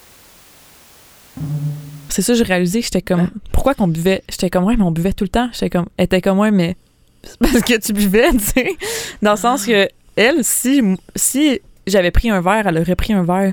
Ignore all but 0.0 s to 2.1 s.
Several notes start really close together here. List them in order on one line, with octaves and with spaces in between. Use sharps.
C4 D#3 C#4 D3